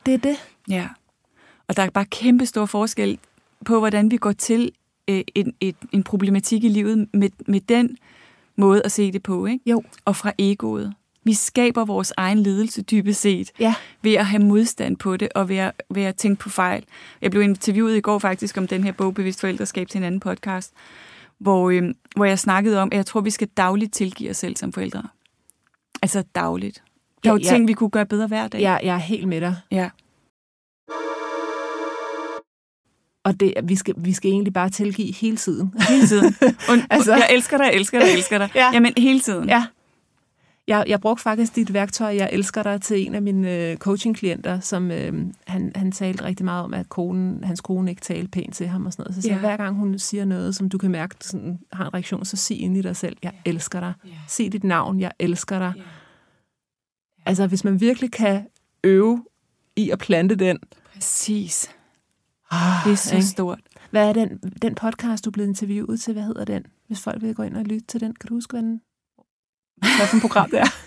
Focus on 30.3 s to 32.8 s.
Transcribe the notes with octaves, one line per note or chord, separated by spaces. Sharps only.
D#4 E4 A4 A#4 C#5 D6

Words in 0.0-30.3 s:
Det er det. Ja. Og der er bare kæmpe stor forskel på, hvordan vi går til øh, en, et, en problematik i livet med, med den måde at se det på, ikke? Jo. Og fra egoet. Vi skaber vores egen ledelse dybest set Ja. ved at have modstand på det og ved at, ved at tænke på fejl. Jeg blev interviewet i går faktisk om den her bog, Bevidst Forældreskab, til en anden podcast, hvor, øh, hvor jeg snakkede om, at jeg tror, vi skal dagligt tilgive os selv som forældre. Altså dagligt. Der er jo Ja, ja. ting, vi kunne gøre bedre hver dag. Jeg, jeg er helt med dig. ja.